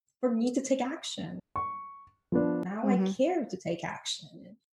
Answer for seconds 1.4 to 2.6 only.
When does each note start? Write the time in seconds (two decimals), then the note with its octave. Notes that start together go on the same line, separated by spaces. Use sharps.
1.56 C#6
2.32 F3 B3 D4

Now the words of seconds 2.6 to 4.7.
Now mm-hmm. I care to take action.